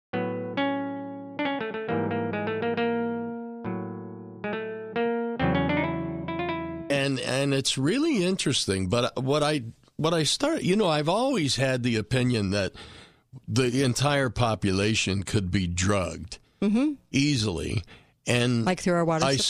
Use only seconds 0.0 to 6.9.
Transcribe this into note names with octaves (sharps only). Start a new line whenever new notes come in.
A2 F#3 B3
C#4
D4
C#4
A3
A3
G#2 E3 G3 A#3
A#3
G#3
A3
A#3
A#3
A2 F#3
G#3
A3
A#3
E2 C#3 F#3 C4
C#4
D4
D#4
E4
E4
F4
E4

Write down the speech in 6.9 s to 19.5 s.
And and it's really interesting, but what I what I start, you know, I've always had the opinion that the entire population could be drugged Mm-hmm. easily. And Like through our water I supply?